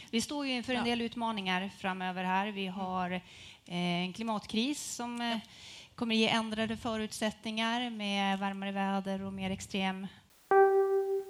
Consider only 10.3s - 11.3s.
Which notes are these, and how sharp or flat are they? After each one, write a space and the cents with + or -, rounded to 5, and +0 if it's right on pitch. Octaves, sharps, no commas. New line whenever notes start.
G4 -10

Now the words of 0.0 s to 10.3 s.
Vi står ju inför en del utmaningar framöver här. Vi mm. har eh, en klimatkris som eh, kommer ge ändrade förutsättningar med varmare väder och mer extrem,